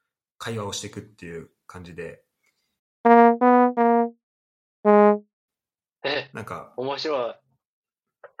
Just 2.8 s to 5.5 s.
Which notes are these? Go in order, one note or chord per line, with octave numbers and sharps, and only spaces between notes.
A#3
B3
A#3
G#3